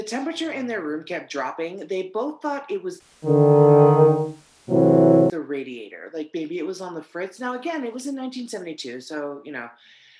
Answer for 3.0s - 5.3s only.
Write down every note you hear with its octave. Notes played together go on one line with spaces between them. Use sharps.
D3 D#3
A2 C3 E3 F#3